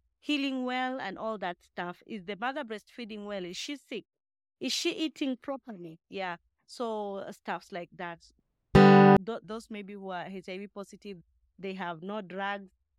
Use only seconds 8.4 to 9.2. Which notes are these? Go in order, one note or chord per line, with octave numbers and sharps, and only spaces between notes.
D3 G3 B3